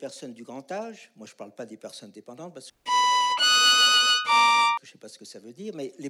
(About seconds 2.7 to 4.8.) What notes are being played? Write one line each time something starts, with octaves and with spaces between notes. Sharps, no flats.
B5
D#6 F#6
A#5 D6